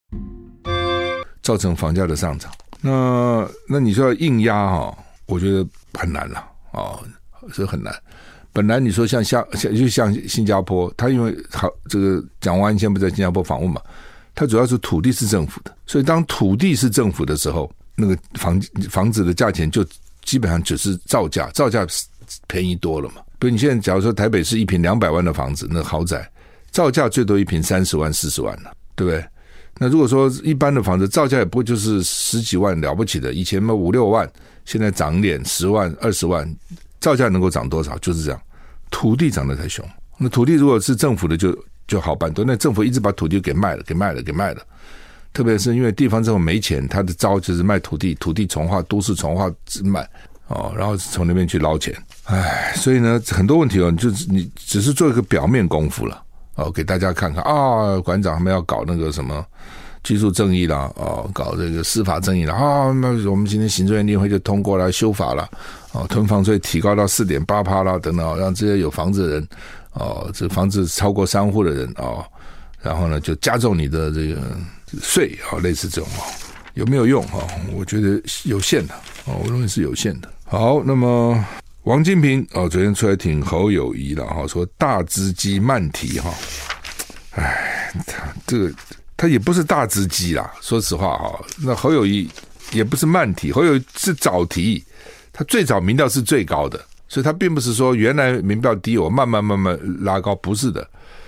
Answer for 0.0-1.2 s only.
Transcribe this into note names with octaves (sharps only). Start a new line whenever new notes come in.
B3 F4
F2 F4 C5 D6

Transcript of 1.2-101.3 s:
造成房价的上涨。那那你说要硬压哈，我觉得很难了哦，是很难。本来你说像像像就像新加坡，他因为好这个蒋万安先不在新加坡访问嘛，他主要是土地是政府的，所以当土地是政府的时候，那个房房子的价钱就基本上只是造价，造价便宜多了嘛。比如你现在假如说台北市一平两百万的房子，那豪宅造价最多一平三十万四十万了，对不对？那如果说一般的房子造价也不就是十几万了不起的，以前嘛五六万，现在涨点十万二十万，造价能够涨多少？就是这样。土地涨得太凶，那土地如果是政府的就就好办多，那政府一直把土地给卖了，给卖了，给卖了。特别是因为地方政府没钱，他的招就是卖土地，土地重化、都市重划卖哦，然后从那边去捞钱。唉，所以呢，很多问题哦，你就你只是做一个表面功夫了哦，给大家看看啊，馆长他们要搞那个什么居住正义啦，哦，搞这个司法正义了啊，那我们今天行政院例会就通过来修法了。哦，囤房税提高到四点八趴啦，等等，让这些有房子的人，哦，这房子超过三户的人，哦，然后呢，就加重你的这个税，啊，类似这种，哦，有没有用？哈，我觉得有限的，哦，我认为是有限的。好，那么王金平，哦，昨天出来挺侯友谊的，哈，说大只鸡慢提，哈，哎，他这个他也不是大只鸡啦，说实话，哈，那侯友谊也不是慢提，侯友宜是早提。他最早民调是最高的，所以他并不是说原来民调低，我慢慢慢慢拉高，不是的。